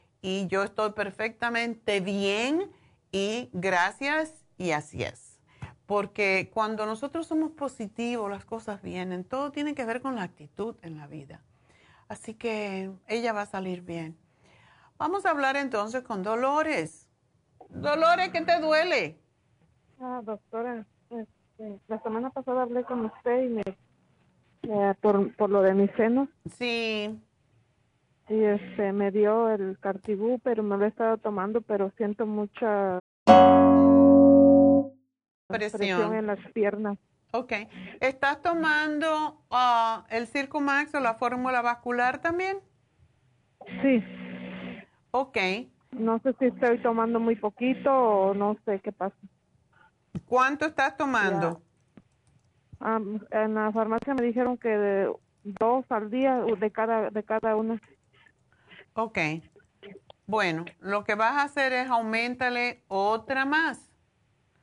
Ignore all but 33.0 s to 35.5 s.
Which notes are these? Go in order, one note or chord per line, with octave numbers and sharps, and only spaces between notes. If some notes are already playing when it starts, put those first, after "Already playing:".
F#2 A#3 C#4 E5 F#5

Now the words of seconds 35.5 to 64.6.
Presión. presión, en las piernas. ok. ¿Estás tomando ah, el Circumax o la fórmula vascular también? Sí, Ok. no sé si estoy tomando muy poquito o no sé qué pasa. ¿Cuánto estás tomando? Ah, en la farmacia me dijeron que de dos al día de cada, de cada una. Ok. Bueno, lo que vas a hacer es aumentale otra más.